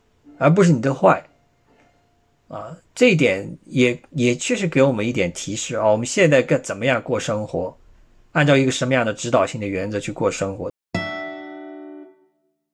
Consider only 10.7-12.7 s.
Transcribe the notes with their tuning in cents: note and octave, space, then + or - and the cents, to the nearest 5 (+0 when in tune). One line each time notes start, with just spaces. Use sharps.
D4 +20 F#4 +30 E5 +0